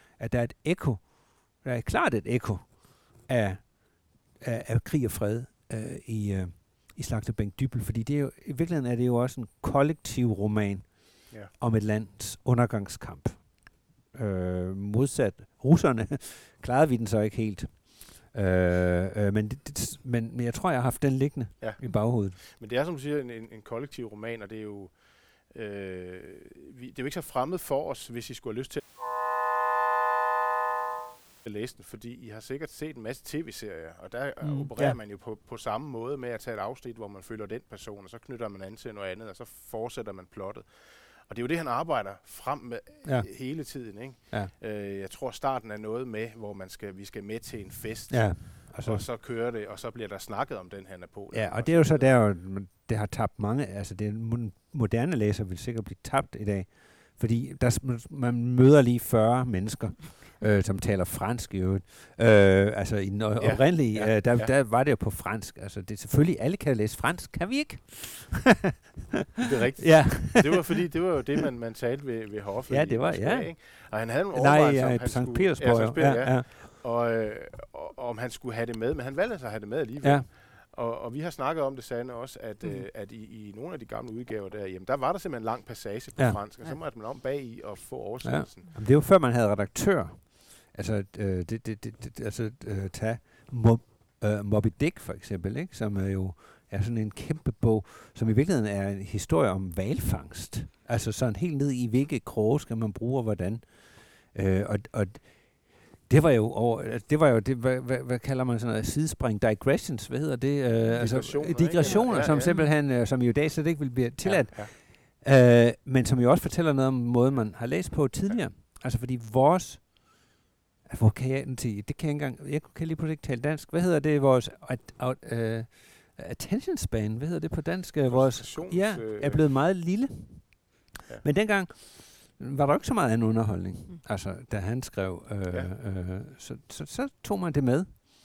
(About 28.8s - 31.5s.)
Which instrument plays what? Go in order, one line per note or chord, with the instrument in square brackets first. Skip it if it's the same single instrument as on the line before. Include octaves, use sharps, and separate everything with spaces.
[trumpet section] B4 D#5 G5 A5 C6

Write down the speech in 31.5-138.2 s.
at læse den, fordi I har sikkert set en masse tv-serier, og der Mm, mm, opererer ja. man jo på, på samme måde med at tage et afsnit, hvor man følger den person, og så knytter man an til noget andet, og så fortsætter man plottet. Og det er jo det, han arbejder frem med Ja. ja. hele tiden. Ikke? Ja. Øh, jeg tror, starten er noget med, hvor man skal, vi skal med til en fest, Ja, og så kører det, og så bliver der snakket om den her Napoleon. Ja, og det er jo så der, det har tabt mange, altså det mo- moderne læser vil sikkert blive tabt i dag, fordi der, man møder lige 40 mennesker, øh, som taler fransk i øvrigt. Øh, altså i den Ja, oprindelige, ja, øh, der, ja. der var det jo på fransk. Altså det selvfølgelig, alle kan læse fransk, kan vi ikke? Det er rigtigt. Ja, det var fordi, det var jo det, man, man talte ved, ved hoffet Ja, det var- Moskva, ja. Ikke? Og han havde nogle nej, om ja, han Sankt skulle, Petersborg, ja, ja, Sankt Peter, ja, ja. Og, øh, og, om han skulle have det med, men han valgte altså at have det med alligevel. ja. Og, og vi har snakket om det, Sande, også, at, Mhm. øh, at i, i nogle af de gamle udgaver der, jamen, der var der simpelthen en lang passage på Ja. ja. fransk, og så Ja. måtte man om bag i og få oversættelsen. Jamen, det var før man havde redaktør. Altså, øh, det, det, det, det, altså øh, tag Mo, øh, Moby Dick for eksempel, ikke? som er jo er sådan en kæmpe bog, som i virkeligheden er en historie om valfangst. Altså sådan helt ned i, hvilke kroge skal man bruge og hvordan. Øh, og, og Det var jo over, altså, det var jo det, hvad, hvad, hvad kalder man sådan noget, sidespring, digressions, hvad hedder det? Øh, Digressioner, altså, ikke? digressioner, Ja, som ja. simpelthen, øh, som i dag slet ikke vil blive tilladt, Ja, ja. Øh, men som jo også fortæller noget om måden, man har læst på tidligere. Ja. Altså fordi vores vokalen til, det kan jeg ikke engang, jeg kan lige pludselig ikke tale dansk. Hvad hedder det, vores at, at, uh, attention span, hvad hedder det på dansk? Øh, Vores, ja, øh, er blevet meget lille. Ja. Ja. Men dengang var der jo ikke så meget anden underholdning, Mm. mm. altså da han skrev. Øh, Ja. øh, så, så, så tog man det med.